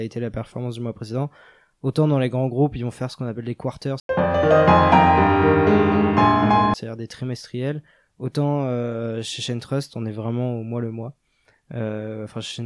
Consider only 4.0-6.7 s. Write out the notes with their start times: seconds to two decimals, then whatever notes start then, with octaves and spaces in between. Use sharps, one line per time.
4.09 C5
4.17 F2 D5
4.34 D5
4.43 D#3
4.51 C5 D#5
4.67 F2 G#5 C6
4.92 F2 G5 A#5
5.17 G2
5.42 D#3
5.67 G#3
5.92 G#3
6.17 A#1 G#5 C6
6.42 G#2
6.50 G#5 C6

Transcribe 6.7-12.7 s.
c'est-à-dire des trimestriels. Autant chez Chain Trust, on est vraiment au mois le mois. enfin, chez Chain